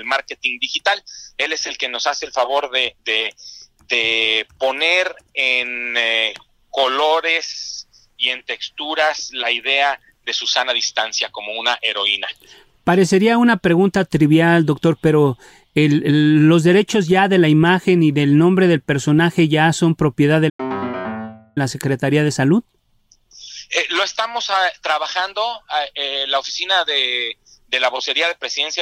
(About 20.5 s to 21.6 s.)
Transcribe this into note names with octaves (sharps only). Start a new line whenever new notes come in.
C3
G2
B2
F#2
A2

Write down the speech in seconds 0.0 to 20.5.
marketing digital. Él es el que nos hace el favor de, de, poner en eh, colores y en texturas la idea de Susana Distancia como una heroína. Parecería una pregunta trivial, doctor, pero ¿los derechos ya de la imagen y del nombre del personaje ya son propiedad de